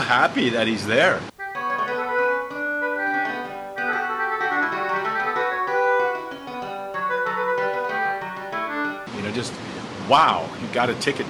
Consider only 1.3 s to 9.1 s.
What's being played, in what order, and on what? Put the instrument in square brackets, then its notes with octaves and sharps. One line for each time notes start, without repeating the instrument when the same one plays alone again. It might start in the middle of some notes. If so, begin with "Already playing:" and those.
[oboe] G4
[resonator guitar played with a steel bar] B3 [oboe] C#5
[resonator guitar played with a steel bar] G3 [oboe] C#5
[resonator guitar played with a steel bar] A3
[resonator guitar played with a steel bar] B3 [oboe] B4
[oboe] A4
B4
[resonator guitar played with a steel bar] C#4
D4
[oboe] B4
G4
[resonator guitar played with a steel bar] D4
C#4
A3
B3
G3
[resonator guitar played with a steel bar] B3 [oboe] G4
[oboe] A4
[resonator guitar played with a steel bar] F#4 [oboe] G4
[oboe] A4
G4
A4
[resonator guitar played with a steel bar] F#4 [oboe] G4
[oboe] D4 [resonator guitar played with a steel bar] F#4
[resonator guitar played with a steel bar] A3 [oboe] E4
[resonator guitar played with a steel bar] G3 [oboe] F#4
[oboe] F#4
[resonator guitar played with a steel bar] F#3
[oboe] G4
[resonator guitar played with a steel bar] G3
[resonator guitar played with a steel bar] A3 [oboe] A4
[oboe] G4
[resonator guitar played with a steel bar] B3
[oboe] A4
[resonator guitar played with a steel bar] F#4 [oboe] B4
[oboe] C#5
[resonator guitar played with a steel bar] G4 [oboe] B4
[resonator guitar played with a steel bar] F#4
E4
C#4
B3
G3
[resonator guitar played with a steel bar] F#3 [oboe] C#5
[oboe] B4
[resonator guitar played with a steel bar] F#3 [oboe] A4
[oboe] B4
B4
[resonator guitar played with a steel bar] G3 [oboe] B4
[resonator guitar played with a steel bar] B3 [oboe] B4
[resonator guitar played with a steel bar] B3
[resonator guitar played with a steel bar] A3 [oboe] G4
[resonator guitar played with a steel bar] G3
F#3
G3
[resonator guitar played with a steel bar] A3 [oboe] E4
[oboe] D4
[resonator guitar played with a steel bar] G3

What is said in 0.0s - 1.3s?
happy that he's there.